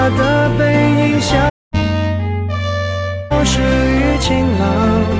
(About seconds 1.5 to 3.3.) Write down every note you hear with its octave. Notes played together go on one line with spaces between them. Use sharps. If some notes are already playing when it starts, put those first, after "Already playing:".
F#2 G#3 A#3 D#4
G#4
D5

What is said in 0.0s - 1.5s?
的背影消